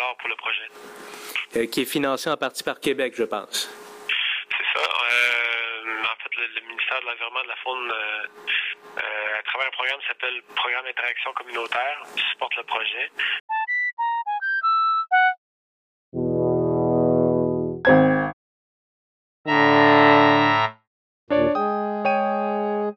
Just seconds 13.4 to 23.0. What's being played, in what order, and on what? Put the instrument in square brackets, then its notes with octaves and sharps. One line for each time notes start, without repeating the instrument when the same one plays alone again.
[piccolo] A5
B6
A#5
G#5
G6
E6
F#5
[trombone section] E2 B2
[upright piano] G#1 C4 G#6
[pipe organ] A2 E5 A#5 [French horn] D3
[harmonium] D#2 A#2 [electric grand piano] D4 C#5 D5
[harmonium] G#3 G#4 [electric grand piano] G5 D#6
[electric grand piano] C#5 G5 D#7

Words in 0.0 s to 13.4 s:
pour le projet. Euh, qui est financé en partie par Québec, je pense. C'est ça. Euh, en fait, le, ministère de l'Environnement de la Faune, euh, à travers un programme qui s'appelle Programme d'interaction communautaire, supporte le projet,